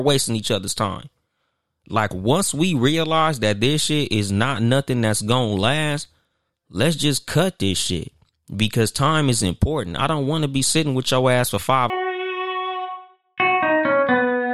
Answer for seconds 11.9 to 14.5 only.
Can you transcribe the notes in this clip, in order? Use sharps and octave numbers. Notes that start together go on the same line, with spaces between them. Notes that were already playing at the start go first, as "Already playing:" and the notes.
Already playing: F#4
F#4
D#4
C#4
B3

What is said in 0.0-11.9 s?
wasting each other's time. Like once we realize that this shit is not nothing that's gonna last, let's just cut this shit. Because time is important. I don't want to be sitting with your ass for five